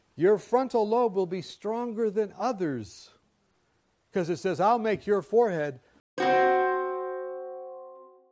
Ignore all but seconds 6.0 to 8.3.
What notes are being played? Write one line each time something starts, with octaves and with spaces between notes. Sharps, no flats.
C4 F#4 C5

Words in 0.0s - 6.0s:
your frontal lobe will be stronger than others. Because it says, I'll make your forehead